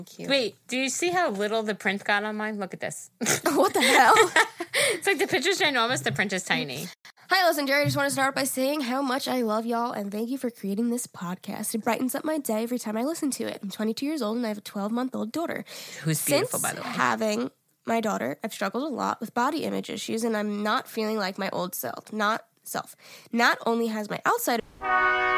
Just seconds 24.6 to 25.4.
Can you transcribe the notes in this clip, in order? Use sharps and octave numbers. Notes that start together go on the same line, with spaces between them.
B3 D#4 F#4